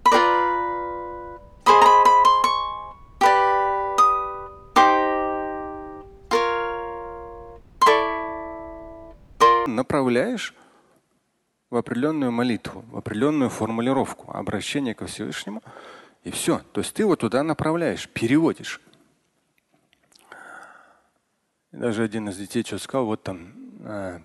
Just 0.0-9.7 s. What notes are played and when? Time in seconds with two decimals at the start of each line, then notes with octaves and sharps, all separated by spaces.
0.06 B5
0.12 F4 G#4 B4 D5 A#5
1.66 G#4 C5 D#5 B5
1.82 A#5
1.86 B5
2.05 B5
2.25 C6
2.44 C#6
3.21 G4 B4 D5
3.98 D#6
4.76 D#4 G4 C5 D6
6.31 F4 A#4 C#5
7.81 C6
7.86 E4 A4 D5 C#6
9.40 F4 A#4 D5 C6